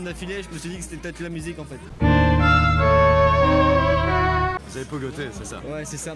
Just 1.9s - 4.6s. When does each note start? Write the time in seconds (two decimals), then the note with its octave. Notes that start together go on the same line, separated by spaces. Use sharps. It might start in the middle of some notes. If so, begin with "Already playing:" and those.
2.01 D#2 A2 D#3 D4 C5
2.42 F5 E6
2.79 A3 C#5
3.40 C4 D#4
3.76 E4
4.08 F#4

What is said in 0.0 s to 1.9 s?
d'affilée. Je me suis dit que c'était peut-être la musique en fait.